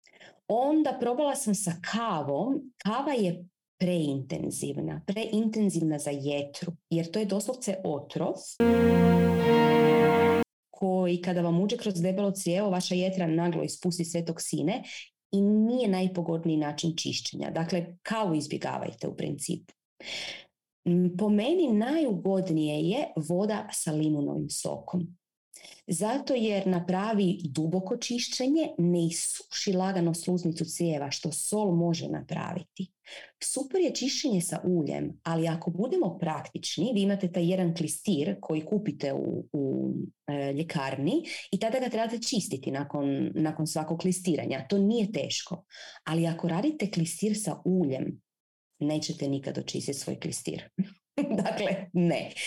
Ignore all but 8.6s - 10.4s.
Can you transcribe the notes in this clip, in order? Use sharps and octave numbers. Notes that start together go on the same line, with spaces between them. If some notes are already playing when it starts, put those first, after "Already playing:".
Already playing: F2 F3 A#3
F#2 D#3 A#3 A#4